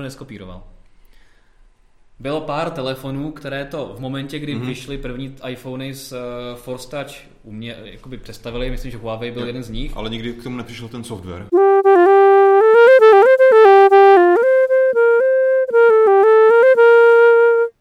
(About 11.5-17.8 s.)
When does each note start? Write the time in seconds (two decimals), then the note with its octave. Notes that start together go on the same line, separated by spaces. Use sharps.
11.52 F4
11.57 G4
11.84 G4
11.96 F4
12.06 G4
12.61 A4
12.74 A#4
12.88 C5
13.00 A4
13.13 G4
13.22 A#4
13.26 C5
13.39 C5
13.52 A4
13.65 G4
13.91 G4
14.17 F4
14.36 A#4
14.43 C5
14.69 C5
14.94 A#4
15.20 C5
15.68 C5
15.72 A#4
15.90 A4
16.07 G4
16.23 A4
16.50 A#4
16.63 C5
16.76 A#4